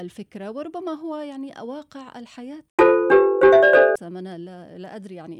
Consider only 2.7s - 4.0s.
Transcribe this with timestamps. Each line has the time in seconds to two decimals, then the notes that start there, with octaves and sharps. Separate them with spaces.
2.79 F4 A4 C5 A5
3.10 D4 G4 B4
3.41 D4 G4 C5
3.52 E5
3.63 D5
3.73 D4 A4 C5 D5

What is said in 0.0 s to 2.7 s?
الفكرة. وربما هو يعني واقع الحياة